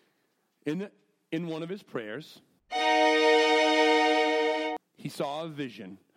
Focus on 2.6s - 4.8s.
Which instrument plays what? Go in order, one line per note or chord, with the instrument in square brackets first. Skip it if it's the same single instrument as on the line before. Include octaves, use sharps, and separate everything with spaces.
[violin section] D#4 A#4 D#5 F#5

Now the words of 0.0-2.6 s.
In, the, in one of his prayers,